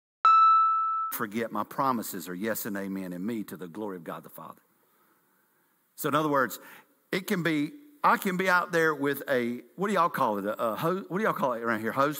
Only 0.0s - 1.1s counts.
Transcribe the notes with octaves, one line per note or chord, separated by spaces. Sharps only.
E6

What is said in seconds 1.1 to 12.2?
forget my promises are yes and amen in me to the glory of God the Father. So, in other words, it can be, I can be out there with a, what do y'all call it? A, a hose, what do y'all call it around here? Hose